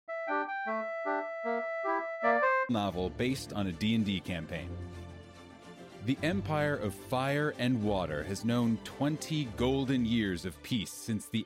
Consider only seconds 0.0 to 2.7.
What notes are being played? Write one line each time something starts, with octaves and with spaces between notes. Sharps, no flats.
E5
D4 G4 G5
G5
A3 E5
D4 G4
A#3
E4 G4
A#3 D5
C5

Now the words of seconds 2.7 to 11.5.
novel based on a D&D campaign. The Empire of Fire and Water has known 20 golden years of peace since the